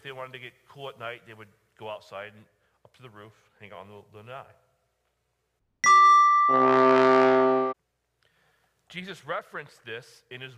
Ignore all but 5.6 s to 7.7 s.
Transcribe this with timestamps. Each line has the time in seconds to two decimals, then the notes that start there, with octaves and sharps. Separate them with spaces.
5.84 D6 B6
6.50 C3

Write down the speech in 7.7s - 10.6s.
Jesus referenced this in his